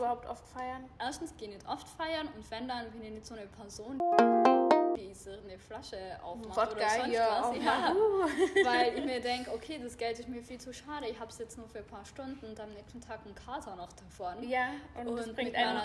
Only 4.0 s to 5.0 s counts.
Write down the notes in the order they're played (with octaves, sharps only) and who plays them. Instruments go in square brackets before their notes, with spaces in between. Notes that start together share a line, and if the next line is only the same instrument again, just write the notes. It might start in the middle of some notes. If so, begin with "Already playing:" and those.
Already playing: [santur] F4
G#4
[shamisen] A#3
[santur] G4
[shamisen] C4
[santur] A#3
[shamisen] D#4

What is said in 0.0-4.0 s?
überhaupt oft feiern? Erstens gehe ich nicht oft feiern und wenn dann bin ich nicht so eine Person,